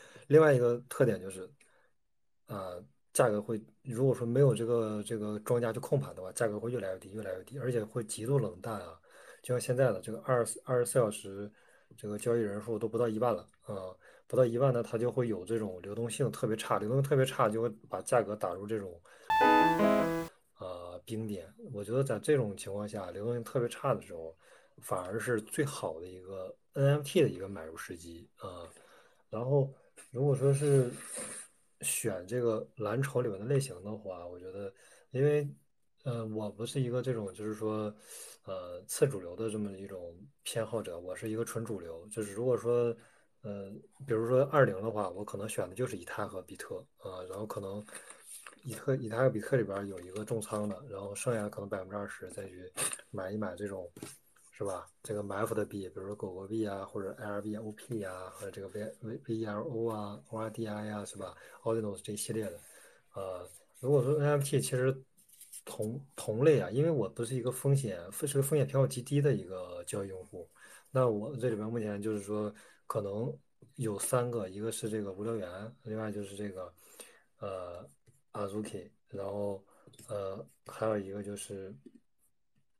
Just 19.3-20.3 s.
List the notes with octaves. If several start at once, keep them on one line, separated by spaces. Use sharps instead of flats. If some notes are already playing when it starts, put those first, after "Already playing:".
Already playing: A5
B3 D#4 G#4 B4
E3
G#3 C4 E4
E3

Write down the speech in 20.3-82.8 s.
呃冰点。我觉得在这种情况下，流动性特别差的时候。反而是最好的一个 NFT 的一个买入时机啊。然后，如果说是选这个蓝筹里面的类型的话，我觉得，因为，呃，我不是一个这种就是说，呃，次主流的这么一种偏好者，我是一个纯主流。就是如果说，呃，比如说二零的话，我可能选的就是以太和比特啊。然后可能以特、以太和比特里边有一个重仓的，然后剩下可能百分之二十再去买一买这种。是吧？这个埋伏的币，比如说狗狗币啊，或者 LBOP 啊，或者这个 V V VLO 啊，ORDI 啊，是吧？Ordinals 这一系列的，呃，如果说 NFT 其实 同同类啊，因为我不是一个风险是个风险偏好极低的一个交易用户，那我这里边目前就是说可能有三个，一个是这个无聊猿，另外就是这个呃 Azuki，然后 呃还有一个就是。